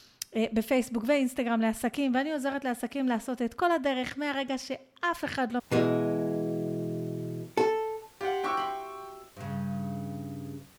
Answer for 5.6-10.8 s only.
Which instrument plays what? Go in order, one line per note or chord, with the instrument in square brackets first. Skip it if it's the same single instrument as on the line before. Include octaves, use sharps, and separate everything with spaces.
[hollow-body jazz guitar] B2 E3 G#3
A4
[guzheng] F4 [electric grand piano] G4 F#5
[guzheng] E4 F#4 G4 [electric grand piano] G5 C#6 E6
[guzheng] B5 C6
[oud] G2 C#3